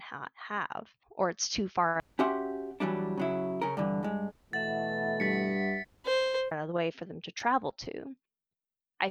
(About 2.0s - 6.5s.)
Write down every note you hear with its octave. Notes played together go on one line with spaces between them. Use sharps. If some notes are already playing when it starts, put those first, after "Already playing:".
C#4 F#4 G4 E5 F#5 C6
E3 F#3 G3 D4
C#3 F#3 E4
C#3 C#4 A#4
G2 D3 E3
G2 G#3
B2 E3 A3 E5 F#5 A6
G2 A6 B6 C#7
C5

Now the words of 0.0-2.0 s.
not have, or it's too far